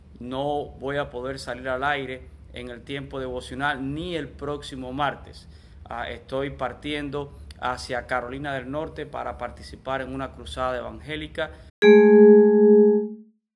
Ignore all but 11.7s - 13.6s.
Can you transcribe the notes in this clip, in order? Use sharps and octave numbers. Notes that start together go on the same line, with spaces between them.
G#3 A3 G#4